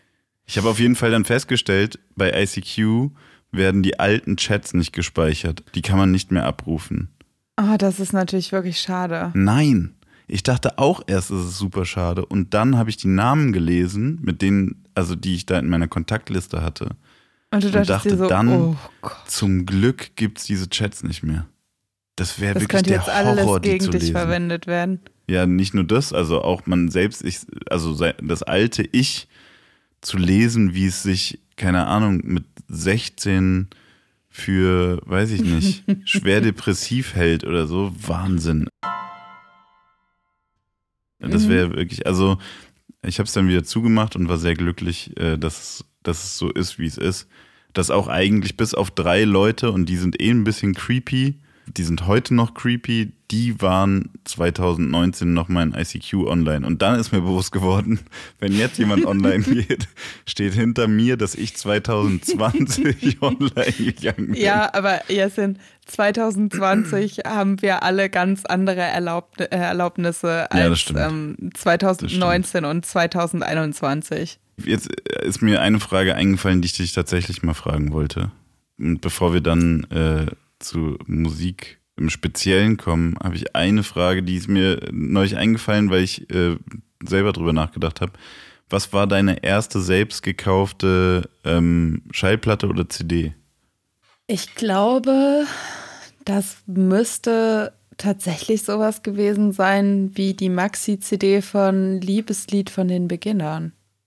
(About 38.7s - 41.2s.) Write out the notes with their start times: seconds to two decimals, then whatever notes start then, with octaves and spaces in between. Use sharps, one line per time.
38.83 F5 A5 B5 C6 E6